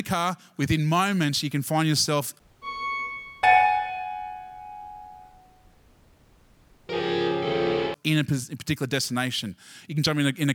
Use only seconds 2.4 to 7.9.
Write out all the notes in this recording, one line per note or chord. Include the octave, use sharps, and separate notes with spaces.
C#6
F#5 G#5 A6 C#7 D#7
C#3 F3 G4 G#4 A#4 G#5
D#2 F3 A4